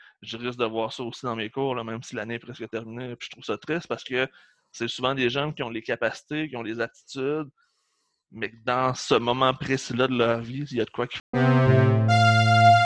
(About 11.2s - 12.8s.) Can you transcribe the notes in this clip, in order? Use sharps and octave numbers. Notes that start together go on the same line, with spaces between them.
C3 B3
A2
F5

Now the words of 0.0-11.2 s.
je risque de voir ça aussi dans mes cours, là, même si l'année est presque terminée. Puis je trouve ça triste parce que c'est souvent des gens qui ont les capacités, qui ont les attitudes, mais dans ce moment précis-là de leur vie, il y a de quoi qui ne